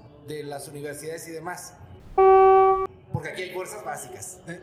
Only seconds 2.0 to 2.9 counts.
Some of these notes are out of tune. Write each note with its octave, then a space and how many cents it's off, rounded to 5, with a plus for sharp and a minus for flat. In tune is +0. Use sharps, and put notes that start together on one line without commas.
G4 -40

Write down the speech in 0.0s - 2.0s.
de las universidades y demás.